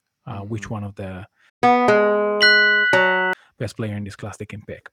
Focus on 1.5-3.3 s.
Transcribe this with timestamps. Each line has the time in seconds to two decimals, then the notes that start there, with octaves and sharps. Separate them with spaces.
1.63 B3
1.88 G#3
2.41 F#6 B6 F#7
2.93 F#3